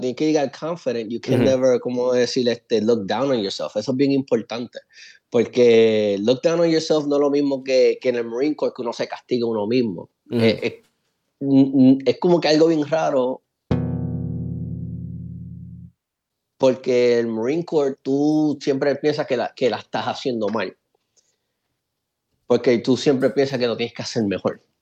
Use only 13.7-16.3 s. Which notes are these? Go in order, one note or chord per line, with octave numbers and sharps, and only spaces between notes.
F2 B2 D#3 E3